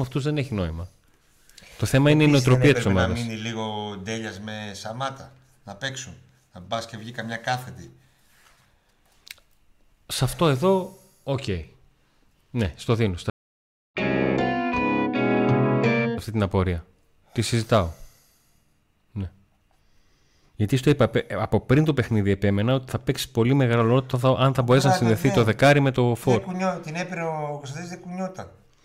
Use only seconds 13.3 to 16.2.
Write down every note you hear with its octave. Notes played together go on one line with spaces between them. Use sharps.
C2 F#3 G#3 C#4
B3 C4 F4
C#2 G#2 C#3 C4 D#4 B4
B2 G#3 C#4 E4
C3
A2 A#3 D5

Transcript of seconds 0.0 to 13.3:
αυτούς, δεν έχει νόημα. Το θέμα είναι η Επίσης, νοοτροπία δεν της έπρεπε ομάδας. Να μείνει λίγο ντέλιας με Σαμάτα. Να παίξουν. Να μπας και βγει καμιά κάθετη. Σε αυτό εδώ, οκ. Ναι, στο δίνω, σε